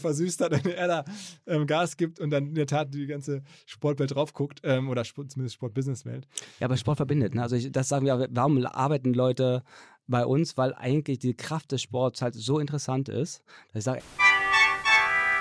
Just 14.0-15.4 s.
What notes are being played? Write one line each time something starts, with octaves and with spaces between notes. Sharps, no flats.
B3 D4 G4 B5 D6
A5 C#6
B3 E4 G4 A5 C#6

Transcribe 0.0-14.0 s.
versüßt hat, wenn er da ähm, Gas gibt und dann in der Tat die ganze Sportwelt drauf guckt, ähm, oder Sport, zumindest Sportbusinesswelt. Ja, aber Sport verbindet. Ne? Also ich, das sagen wir, warum arbeiten Leute bei uns, weil eigentlich die Kraft des Sports halt so interessant ist, dass ich sage,